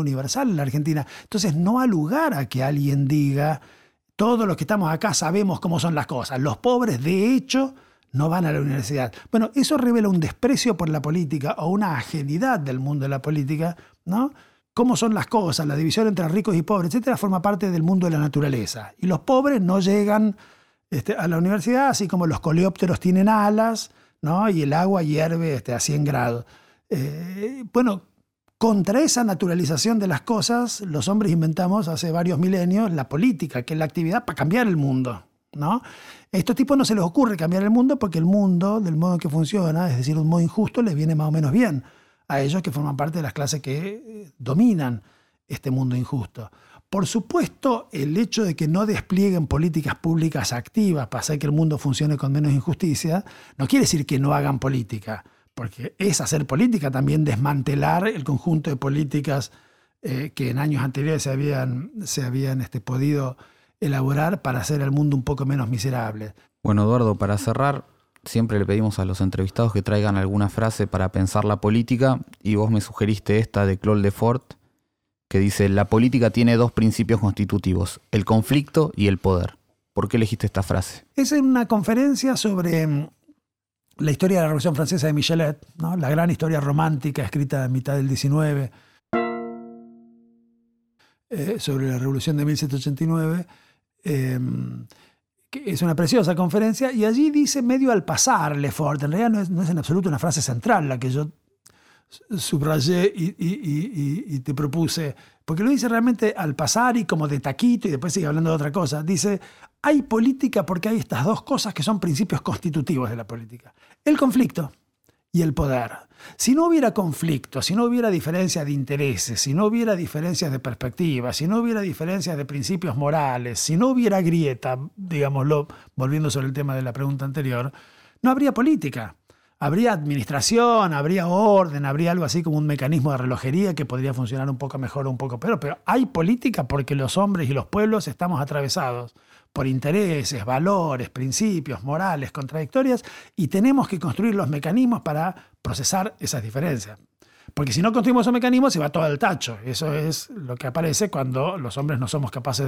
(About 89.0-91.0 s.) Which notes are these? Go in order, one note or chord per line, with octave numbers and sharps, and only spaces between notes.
A#3 F4 E5 F5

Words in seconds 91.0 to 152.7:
eh, sobre la Revolución de 1789 es una preciosa conferencia, y allí dice medio al pasar Lefort, en realidad no es, en absoluto una frase central la que yo subrayé y, te propuse, porque lo dice realmente al pasar y como de taquito y después sigue hablando de otra cosa. Dice, hay política porque hay estas dos cosas que son principios constitutivos de la política. El conflicto y el poder. Si no hubiera conflicto, si no hubiera diferencia de intereses, si no hubiera diferencias de perspectivas, si no hubiera diferencias de principios morales, si no hubiera grieta, digámoslo, volviendo sobre el tema de la pregunta anterior, no habría política. Habría administración, habría orden, habría algo así como un mecanismo de relojería que podría funcionar un poco mejor o un poco peor, pero hay política porque los hombres y los pueblos estamos atravesados por intereses, valores, principios, morales, contradictorias, y tenemos que construir los mecanismos para procesar esas diferencias. Porque si no construimos esos mecanismos se va todo al tacho. Eso es lo que aparece cuando los hombres no somos capaces